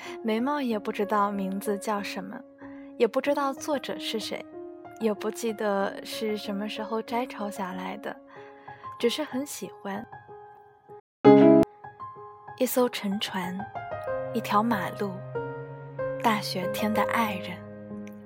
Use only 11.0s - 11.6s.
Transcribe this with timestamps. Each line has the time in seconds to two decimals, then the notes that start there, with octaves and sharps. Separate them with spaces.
11.25 C#3 G#3 G#4
11.41 E4